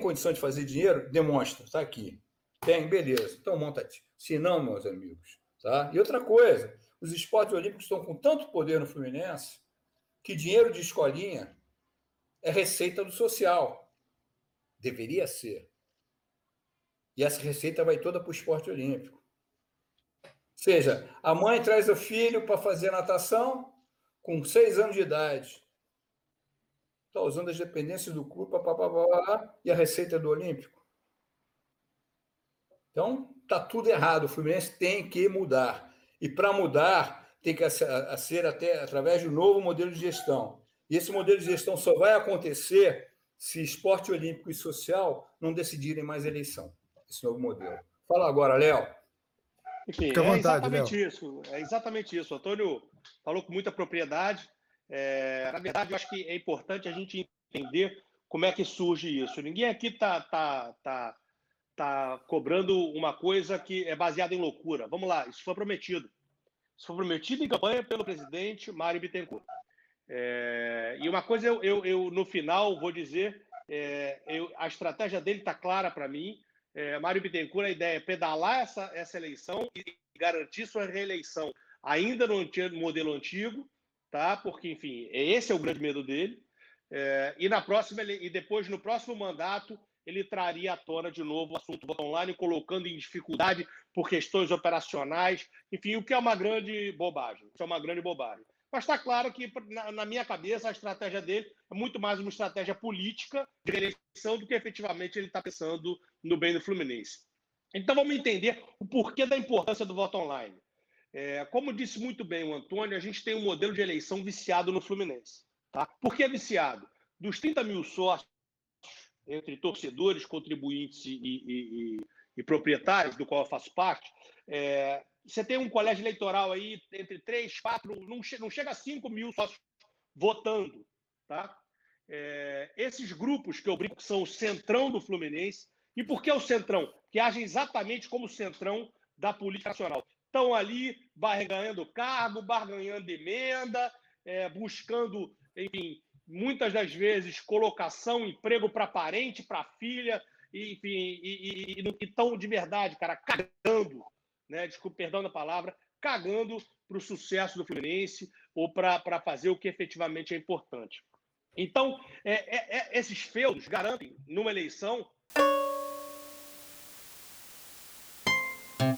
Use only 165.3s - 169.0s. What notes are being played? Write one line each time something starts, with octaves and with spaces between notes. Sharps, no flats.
D4 C#5
C6
C3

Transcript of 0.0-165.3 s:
condição de fazer dinheiro? Demonstra, está aqui. Tem, beleza. Então monta. Se não, meus amigos. Tá? E outra coisa, os esportes olímpicos estão com tanto poder no Fluminense que dinheiro de escolinha é receita do social. Deveria ser. E essa receita vai toda para o esporte olímpico. Ou seja, a mãe traz o filho para fazer natação, com seis anos de idade, está usando as dependências do clube pá, pá, pá, e a receita do Olímpico. Então, está tudo errado. O Fluminense tem que mudar. E para mudar, tem que ser até através de um novo modelo de gestão. E esse modelo de gestão só vai acontecer se esporte olímpico e social não decidirem mais eleição. Esse novo modelo. Fala agora, Léo. Enfim, Fica é exatamente Léo. isso. É exatamente isso. O Antônio falou com muita propriedade. É, na verdade, eu acho que é importante a gente entender como é que surge isso. Ninguém aqui está tá, tá, tá cobrando uma coisa que é baseada em loucura. Vamos lá, isso foi prometido. Isso foi prometido em campanha pelo presidente Mário Bittencourt. É, e uma coisa eu, eu, eu, no final vou dizer, é, eu, a estratégia dele está clara para mim. É, Mário Bittencourt, a ideia é pedalar essa, essa eleição e garantir sua reeleição ainda no modelo antigo, tá? Porque, enfim, esse é o grande medo dele. É, e na próxima e depois no próximo mandato ele traria à tona de novo o assunto voto online, colocando em dificuldade por questões operacionais, enfim, o que é uma grande bobagem. Isso é uma grande bobagem. Mas está claro que, na, na, minha cabeça, a estratégia dele é muito mais uma estratégia política de eleição do que efetivamente ele está pensando no bem do Fluminense. Então vamos entender o porquê da importância do voto online. É, como disse muito bem o Antônio, a gente tem um modelo de eleição viciado no Fluminense. Tá? Por que viciado? Dos 30 mil sócios, entre torcedores, contribuintes e, e, e, e proprietários, do qual eu faço parte, é, você tem um colégio eleitoral aí entre 3, 4, não, che não chega a 5 mil sócios votando. Tá? É, esses grupos que eu brinco que são o centrão do Fluminense. E por que o centrão? Que agem exatamente como o centrão da política nacional estão ali barganhando cargo, barganhando emenda, é, buscando, enfim, muitas das vezes colocação, emprego para parente, para filha, enfim, e estão de verdade, cara, cagando, né? Desculpa, perdão da palavra, cagando para o sucesso do Fluminense ou para fazer o que efetivamente é importante. Então, é, é, é, esses feudos garantem, numa eleição,